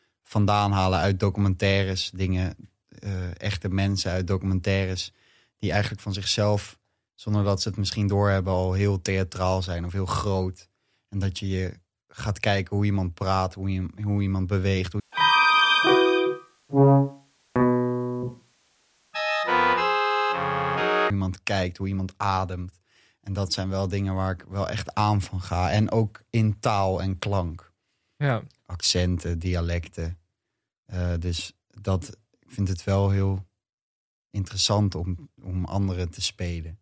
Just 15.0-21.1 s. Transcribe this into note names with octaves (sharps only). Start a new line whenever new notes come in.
A#5 B5 D6 D#6 G6
E4 F#4 B4
C#3
B2
D#5 G#5 A5 D#6 E6
F2 F3 B3 A#4 B4
G#4 C5 E6
F2 C#3
F#3 D#4 G#4 A#4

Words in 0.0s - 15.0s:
vandaan halen uit documentaires, dingen, eh, echte mensen uit documentaires die eigenlijk van zichzelf, zonder dat ze het misschien doorhebben, al heel theatraal zijn of heel groot. En dat je je gaat kijken hoe iemand praat, hoe, je, hoe iemand beweegt, hoe